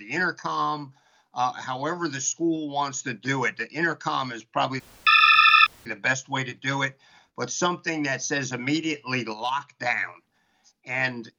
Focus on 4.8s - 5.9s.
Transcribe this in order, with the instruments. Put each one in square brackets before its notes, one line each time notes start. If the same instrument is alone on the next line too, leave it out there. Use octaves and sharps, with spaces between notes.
[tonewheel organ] D#6 E6 A6